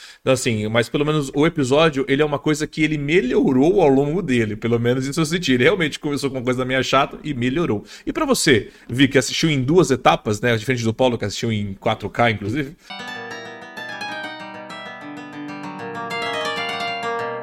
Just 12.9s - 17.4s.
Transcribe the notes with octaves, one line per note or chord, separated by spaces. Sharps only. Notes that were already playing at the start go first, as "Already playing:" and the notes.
Already playing: G3 F#5
B3
A5
A#2
E4 A#5
B3
B3
B2 A5
G3 G#5
G#5
D#4 G5
D#4 F#5
G3
B2
G3 E5
B3
D3
B3
D3
G3
F#3
A#2
A#3
A#3 F5
C#4 E5
D#5
C#4 D5
G3 F5
G3 F#5
F5
G3
A#3
B2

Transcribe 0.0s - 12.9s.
Então, assim, mas pelo menos o episódio, ele é uma coisa que ele melhorou ao longo dele, pelo menos isso eu senti. Ele realmente começou com uma coisa meio chata e melhorou. E para você, Vi, que assistiu em duas etapas, né? Diferente do Paulo, que assistiu em 4K, inclusive,